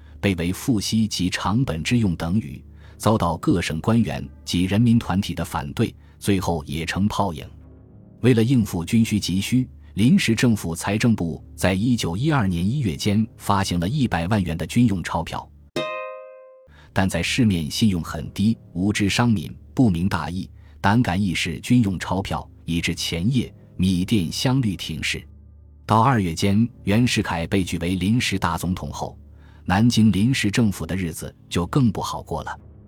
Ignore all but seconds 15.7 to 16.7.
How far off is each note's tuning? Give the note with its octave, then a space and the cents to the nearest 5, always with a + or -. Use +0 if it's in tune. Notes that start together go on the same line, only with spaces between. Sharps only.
C5 -5 D#5 +0